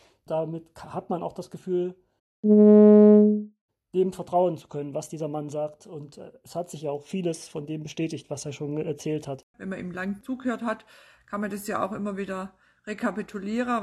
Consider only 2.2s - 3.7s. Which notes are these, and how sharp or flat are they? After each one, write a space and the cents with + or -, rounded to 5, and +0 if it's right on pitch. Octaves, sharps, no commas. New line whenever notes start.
G#3 +20